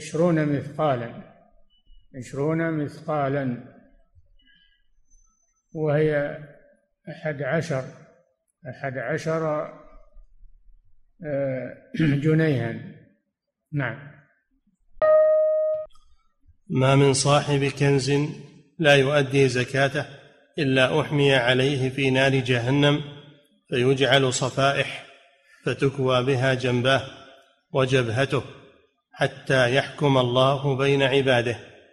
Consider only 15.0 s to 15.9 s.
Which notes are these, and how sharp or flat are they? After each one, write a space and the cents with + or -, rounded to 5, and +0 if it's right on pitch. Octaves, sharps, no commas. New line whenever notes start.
D#5 +0